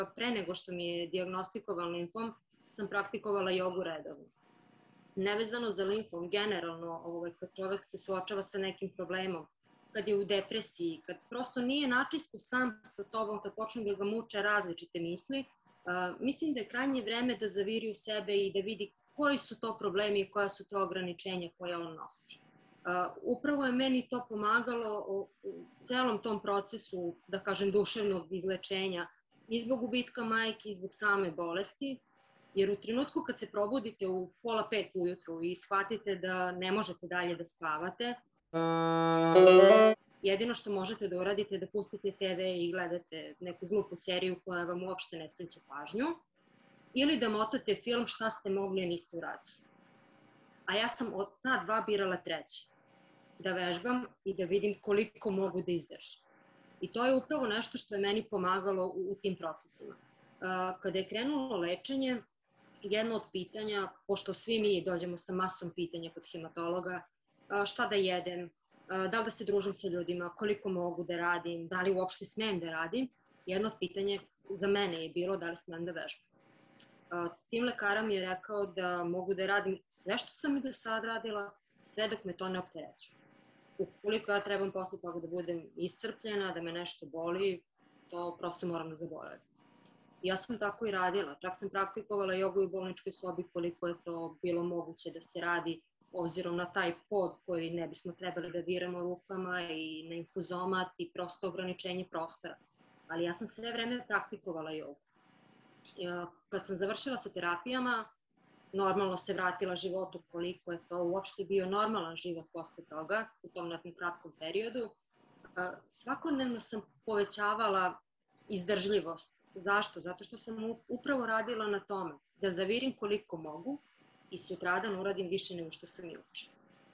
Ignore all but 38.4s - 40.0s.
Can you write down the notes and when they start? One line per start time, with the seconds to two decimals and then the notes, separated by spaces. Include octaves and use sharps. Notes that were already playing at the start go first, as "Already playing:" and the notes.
38.55 E3
39.35 F#3
39.47 F#3
39.59 G3
39.70 A3